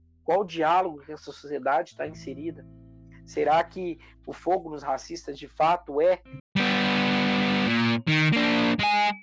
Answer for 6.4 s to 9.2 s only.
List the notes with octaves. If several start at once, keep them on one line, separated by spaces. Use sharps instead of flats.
G3 B3
A#2
D#3
A#3 D4
G#3 G#5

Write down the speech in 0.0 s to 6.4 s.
qual diálogo que essa sociedade está inserida. Será que o fogo nos racistas de fato é